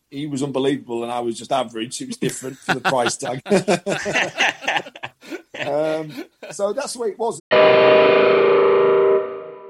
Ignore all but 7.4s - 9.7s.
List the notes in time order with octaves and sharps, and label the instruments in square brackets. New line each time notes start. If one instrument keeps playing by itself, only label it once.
[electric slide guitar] G4 A#4 B4 D#5